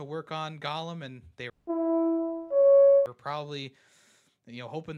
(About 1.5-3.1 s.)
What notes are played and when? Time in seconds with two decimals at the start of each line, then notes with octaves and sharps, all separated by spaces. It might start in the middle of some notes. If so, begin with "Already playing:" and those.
1.69 E4
2.51 C#5